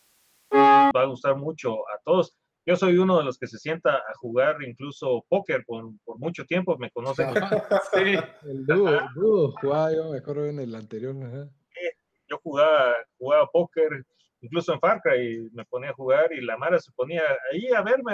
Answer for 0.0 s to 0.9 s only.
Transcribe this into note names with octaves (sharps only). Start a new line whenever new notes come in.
C#4 G#4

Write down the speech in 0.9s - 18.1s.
va a gustar mucho a todos. Yo soy uno de los que se sienta a jugar incluso póker por, por mucho tiempo, me conocen. sí. El dúo, jugaba yo, me acuerdo en el anterior. yo jugaba, jugaba póker, incluso en Farca, y me ponía a jugar y la Mara se ponía ahí a verme